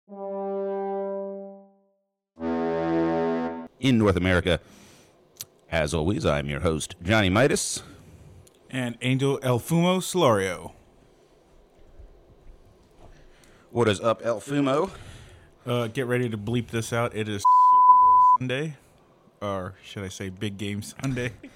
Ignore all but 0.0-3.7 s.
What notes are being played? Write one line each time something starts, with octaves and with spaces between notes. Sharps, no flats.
G3
E2